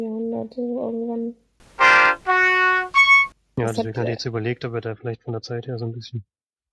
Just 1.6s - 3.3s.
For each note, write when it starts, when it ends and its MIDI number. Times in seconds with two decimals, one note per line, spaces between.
1.80 2.10 62
1.80 2.10 65
1.80 2.10 67
1.80 2.10 70
1.80 2.10 72
2.28 2.84 66
2.95 3.22 85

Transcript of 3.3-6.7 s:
Ja, das deswegen hat, hatte ich jetzt überlegt, ob wir da vielleicht von der Zeit her so ein bisschen